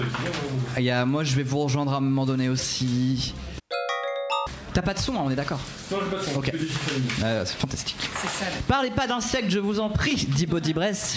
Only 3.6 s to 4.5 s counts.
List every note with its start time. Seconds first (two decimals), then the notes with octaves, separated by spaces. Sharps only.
3.71 B4 C#5 F5 E6 F6 D#7
3.89 G5 C#6 D#6 A#6 B6
4.04 C#5 C7
4.16 C#5
4.30 A5 A#5 D6 D#6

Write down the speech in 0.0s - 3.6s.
Il y a, moi, je vais vous rejoindre à un moment donné aussi.